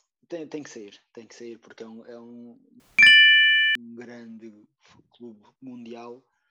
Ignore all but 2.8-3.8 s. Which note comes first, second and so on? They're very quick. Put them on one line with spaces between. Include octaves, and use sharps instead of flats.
D7 A6 F#7